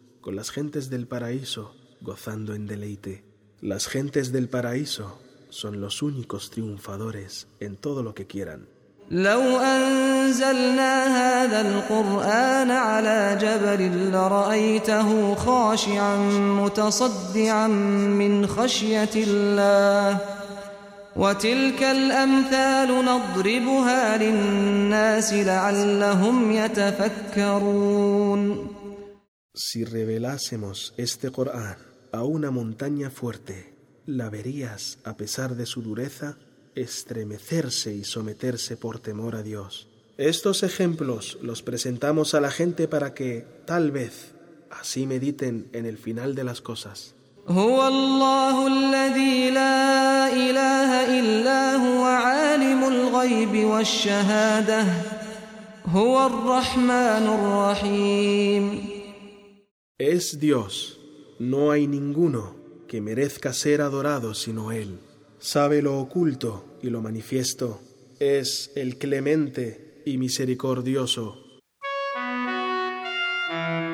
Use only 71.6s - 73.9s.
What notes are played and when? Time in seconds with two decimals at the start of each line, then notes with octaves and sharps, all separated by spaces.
71.83 C#5
72.14 B3
72.46 F#4
73.04 F5
73.48 E3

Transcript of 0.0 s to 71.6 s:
con las gentes del paraíso, gozando en deleite. Las gentes del paraíso son los únicos triunfadores en todo lo que quieran. لو أنزلنا هذا القرآن على جبل لرأيته خاشعا متصدعا من خشية الله وتلك الأمثال نضربها للناس لعلهم يتفكرون Si revelásemos este Corán a una montaña fuerte, la verías, a pesar de su dureza, estremecerse y someterse por temor a Dios. Estos ejemplos los presentamos a la gente para que, tal vez, así mediten en el final de las cosas. هو الله الذي لا إله إلا هو عالم الغيب والشهادة هو الرحمن الرحيم Es Dios, no hay ninguno que merezca ser adorado sino Él. Sabe lo oculto y lo manifiesto. Es el clemente y misericordioso.